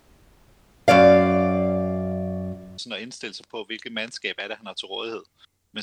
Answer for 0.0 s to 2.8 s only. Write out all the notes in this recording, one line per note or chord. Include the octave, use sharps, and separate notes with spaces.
F#2 D#3 D5 F5